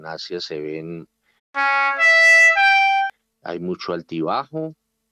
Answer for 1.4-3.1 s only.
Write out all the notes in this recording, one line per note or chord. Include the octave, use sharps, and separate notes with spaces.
C#4
E5
G5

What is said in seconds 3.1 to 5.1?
hay mucho altibajo